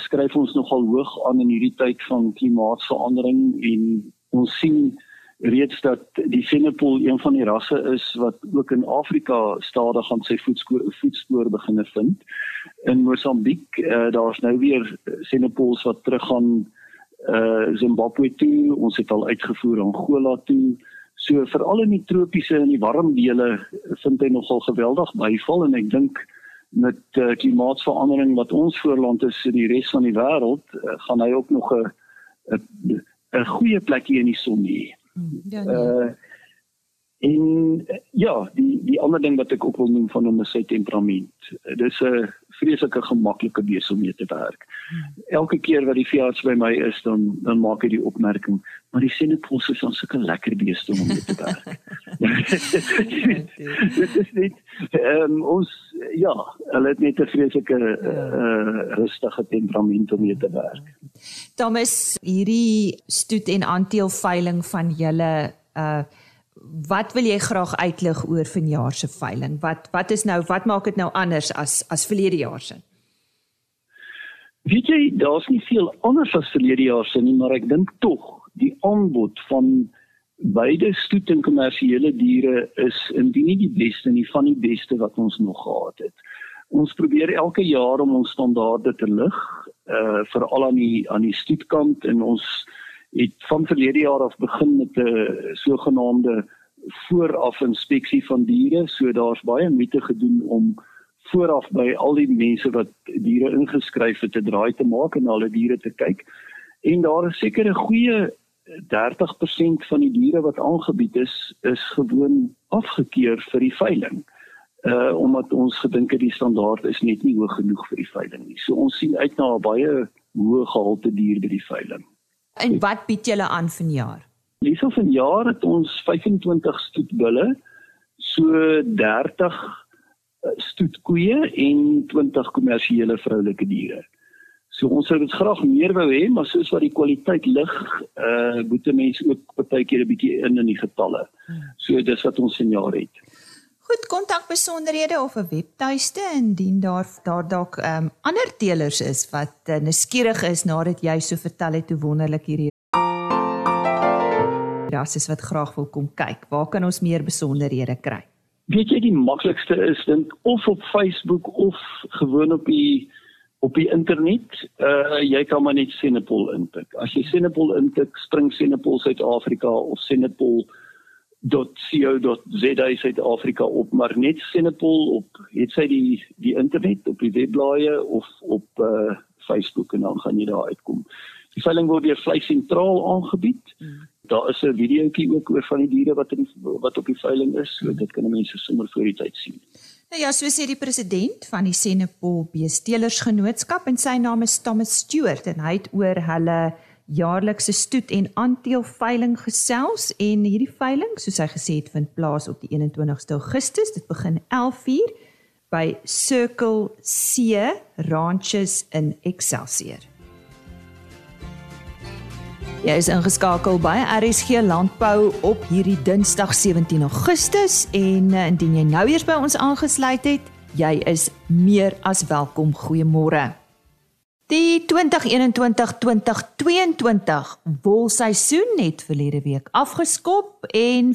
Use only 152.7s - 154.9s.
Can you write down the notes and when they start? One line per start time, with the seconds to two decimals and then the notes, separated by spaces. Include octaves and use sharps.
152.93 F3 A#5 D6
153.30 A3 C4 F4 A5 C6
153.66 F3 A#5 D6
153.84 E5 G5
153.97 G5
154.02 A3 C4 F4 D5 F5
154.20 A#4 D5
154.31 A4
154.39 C3 A#4